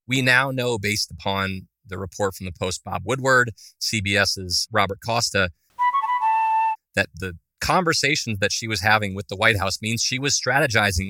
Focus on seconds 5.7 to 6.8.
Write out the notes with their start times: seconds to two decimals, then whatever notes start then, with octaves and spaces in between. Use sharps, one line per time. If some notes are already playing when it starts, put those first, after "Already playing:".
5.79 B5
5.93 C#6
6.02 A5
6.07 B5
6.21 A5